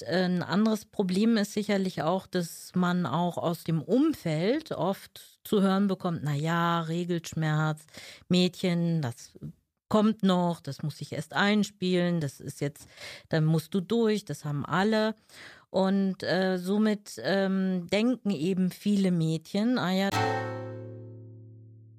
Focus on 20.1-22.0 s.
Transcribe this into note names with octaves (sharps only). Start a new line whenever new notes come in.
A2 F#3 C4 F#4 A4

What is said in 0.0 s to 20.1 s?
äh, ein anderes Problem ist sicherlich auch, dass man auch aus dem Umfeld oft zu hören bekommt, na ja, Regelschmerz, Mädchen, das kommt noch, das muss ich erst einspielen, das ist jetzt, dann musst du durch, das haben alle. Und äh, somit ähm, denken eben viele Mädchen, ah ja,